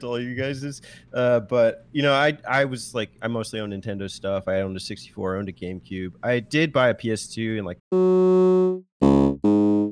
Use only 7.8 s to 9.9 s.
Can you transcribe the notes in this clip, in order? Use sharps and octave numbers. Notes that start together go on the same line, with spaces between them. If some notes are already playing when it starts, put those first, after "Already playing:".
F#3
C#2
G#2